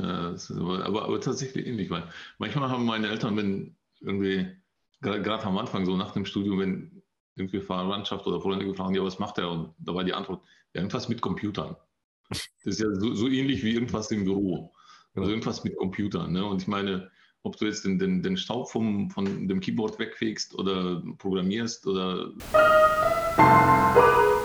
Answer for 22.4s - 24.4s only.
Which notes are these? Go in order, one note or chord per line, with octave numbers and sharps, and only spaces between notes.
D#5 D#6 F6
E5
F1 C2 A5 C6 C7
G#4 B4 A#5 D6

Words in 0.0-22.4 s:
Ne? Aber, aber tatsächlich ähnlich, weil manchmal haben meine Eltern, wenn irgendwie, gerade am Anfang, so nach dem Studium, wenn irgendwie Verwandtschaft oder Freunde gefragt, ja, was macht er? Und da war die Antwort, ja, irgendwas mit Computern. Das ist ja so, so ähnlich wie irgendwas im Büro. Also irgendwas mit Computern. Ne? Und ich meine, ob du jetzt den, den, den Staub vom, von dem Keyboard wegfegst oder programmierst oder